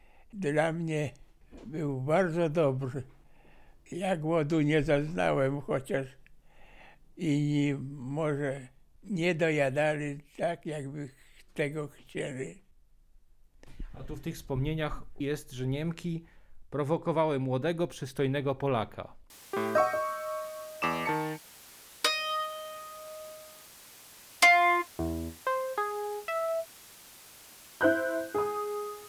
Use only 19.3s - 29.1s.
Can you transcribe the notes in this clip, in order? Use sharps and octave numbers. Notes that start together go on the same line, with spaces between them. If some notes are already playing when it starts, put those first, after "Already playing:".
A2 G4
D#5 F#5 C#6 E6 G6
D#5
E2 D6 E7
D#3 A5 C#7
D#5
F4
E2
C5
G#4
E5
E4 C5 F#6 G6
G#4 D#6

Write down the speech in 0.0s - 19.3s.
dla mnie był bardzo dobry. Ja głodu nie zaznałem, chociaż inni może nie dojadali tak, jakby tego chcieli. A tu w tych wspomnieniach jest, że Niemki prowokowały młodego, przystojnego Polaka.